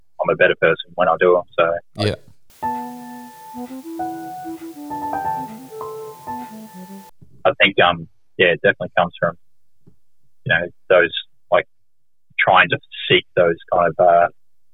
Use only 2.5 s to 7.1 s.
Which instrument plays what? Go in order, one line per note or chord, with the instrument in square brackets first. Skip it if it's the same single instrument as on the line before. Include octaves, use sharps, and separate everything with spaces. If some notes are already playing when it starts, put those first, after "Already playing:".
[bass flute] B3 [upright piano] A5
[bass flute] B3
C4
E4
[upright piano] F#5
[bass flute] E4
E4
D4
[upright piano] A5
A5
G5
A5
[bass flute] C4
A3
C4
A4
[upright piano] C6
[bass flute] B3 [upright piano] A5
[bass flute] A3
F#3
G3